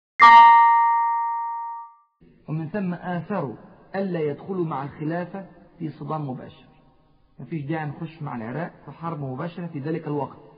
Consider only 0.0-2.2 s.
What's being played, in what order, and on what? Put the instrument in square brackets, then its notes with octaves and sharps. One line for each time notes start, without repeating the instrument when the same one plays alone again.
[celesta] A#5 D6 A#6 C7